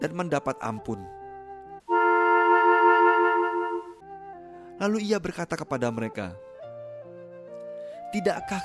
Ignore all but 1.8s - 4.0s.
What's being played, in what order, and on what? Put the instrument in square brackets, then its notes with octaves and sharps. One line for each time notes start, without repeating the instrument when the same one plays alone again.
[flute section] F4 A4 A#5